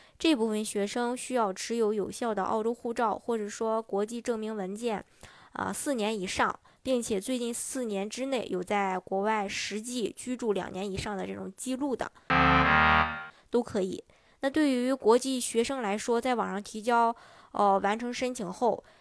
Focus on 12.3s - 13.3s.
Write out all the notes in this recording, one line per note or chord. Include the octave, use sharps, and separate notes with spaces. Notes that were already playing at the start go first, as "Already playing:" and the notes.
Already playing: D2 D3 F3 C4
D#2 D#3 G3 A#3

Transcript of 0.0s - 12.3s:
这部分学生需要持有有效的澳洲护照，或者说国际证明文件，啊，四年以上，并且最近四年之内有在国外实际居住两年以上的这种记录的，